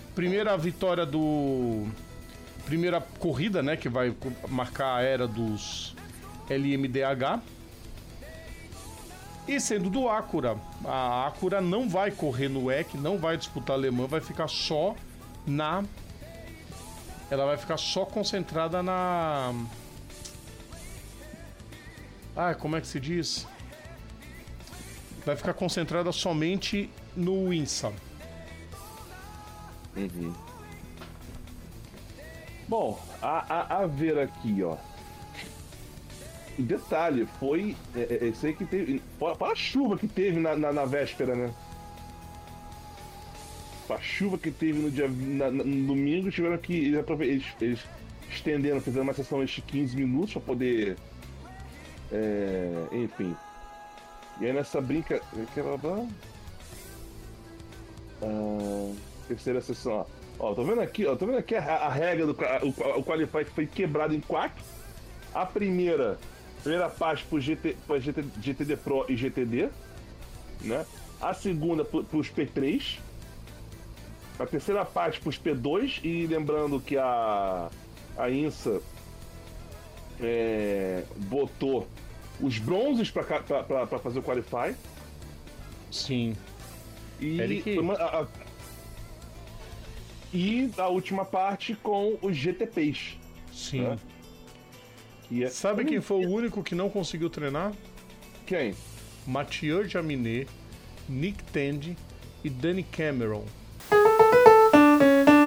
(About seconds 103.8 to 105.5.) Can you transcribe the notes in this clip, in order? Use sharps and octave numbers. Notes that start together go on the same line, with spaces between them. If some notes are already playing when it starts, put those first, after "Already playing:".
G#4
A4
A4
B4
A4
D4
C#4
D4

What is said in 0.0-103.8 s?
Primeira vitória do. Primeira corrida, né? Que vai marcar a era dos LMDH. E sendo do Acura. A Acura não vai correr no EC, não vai disputar alemã, vai ficar só na. Ela vai ficar só concentrada na. Ah, como é que se diz? Vai ficar concentrada somente no INSA. Bom, a, a, a ver aqui, ó. Detalhe, foi. É, é, aí que teve. Para a chuva que teve na, na, na véspera, né? A chuva que teve no dia. Na, na- no domingo, tiveram que. Eles, eles, eles estenderam, fizeram uma sessão de 15 minutos pra poder. É, enfim. E aí nessa brinca. Ah, terceira sessão, ó. Ó, tô vendo aqui, ó, tô vendo aqui a, a regra do o, o Qualify que foi quebrado em quatro. A primeira, primeira parte pro GT, pro GT, GTD Pro e GTD, né? A segunda pro, pros P3. A terceira parte pros P2 e lembrando que a a INSA é, botou os bronzes pra fazer o Qualify. Sim. E, uma- a, a- e a última parte com os GTPs. Sim. É. Que é... Sabe quem foi o único que não conseguiu treinar? Quem? Mathieu Jaminet, Nick Tandy e Danny Cameron,